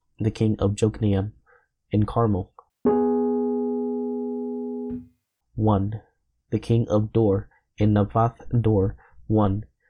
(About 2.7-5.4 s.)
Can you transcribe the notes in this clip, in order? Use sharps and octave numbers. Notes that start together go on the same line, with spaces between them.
B3 G#4